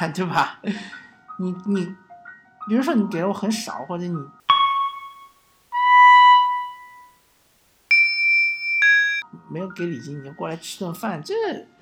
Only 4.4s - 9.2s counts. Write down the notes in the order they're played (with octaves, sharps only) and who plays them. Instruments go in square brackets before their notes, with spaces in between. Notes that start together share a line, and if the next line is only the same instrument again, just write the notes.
[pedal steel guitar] C#6
[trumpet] B5
[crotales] D7
G#6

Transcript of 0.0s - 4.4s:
对吧？你你，比如说你给了我很少，或者你